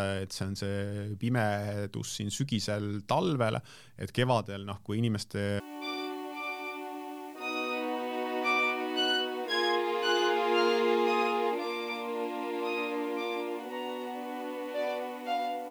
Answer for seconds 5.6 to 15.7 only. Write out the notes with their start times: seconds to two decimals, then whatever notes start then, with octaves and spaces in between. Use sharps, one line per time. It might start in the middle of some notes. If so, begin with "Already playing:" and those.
Already playing: D4 F#4
5.82 D6
6.34 D6
7.39 B3 D#4 F#4 D#6
8.44 D6
8.96 F#6
9.49 A#3 F4 G#4 G#6
10.02 F#6
10.54 F6
11.06 D#6
11.58 A#3 D4 F4 D6
12.64 D#6
13.17 D6
13.69 B3 D4 F#4 A#5
14.74 D5
15.26 F5